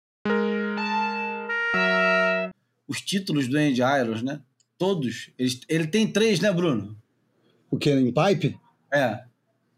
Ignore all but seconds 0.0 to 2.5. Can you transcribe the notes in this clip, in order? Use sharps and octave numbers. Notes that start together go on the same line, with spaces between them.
G#3 A#4
A5
A#4
F#3 E5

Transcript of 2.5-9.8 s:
os títulos do Andy Irons, né? Todos. Ele, ele tem três, né, Bruno? O que? Em pipe? É.